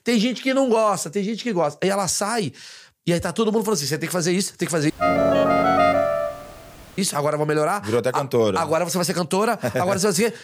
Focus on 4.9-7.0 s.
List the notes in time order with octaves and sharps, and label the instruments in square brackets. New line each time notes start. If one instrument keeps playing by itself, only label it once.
[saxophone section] F#2 C#3 F3 A3 C#4 D#5 F5
D5 E5
C#5 D#5
D#5 F5
E5 F#5
D#5 F5
D5 E5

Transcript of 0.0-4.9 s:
Tem gente que não gosta, tem gente que gosta. Aí ela sai. E aí tá todo mundo falando assim: você tem que fazer isso, tem que fazer